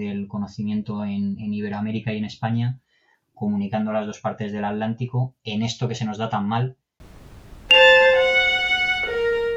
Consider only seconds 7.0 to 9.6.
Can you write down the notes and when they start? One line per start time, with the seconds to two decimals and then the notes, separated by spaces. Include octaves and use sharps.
7.71 C5 A5 F7
8.16 F#5
9.06 A#4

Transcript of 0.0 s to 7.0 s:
del conocimiento en, Iberoamérica y en España, comunicando las dos partes del Atlántico en esto que se nos da tan mal,